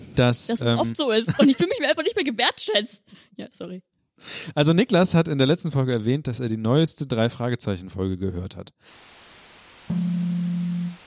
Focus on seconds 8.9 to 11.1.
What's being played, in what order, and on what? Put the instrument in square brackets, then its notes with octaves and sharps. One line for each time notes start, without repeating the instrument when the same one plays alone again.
[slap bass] F3 G#3 A3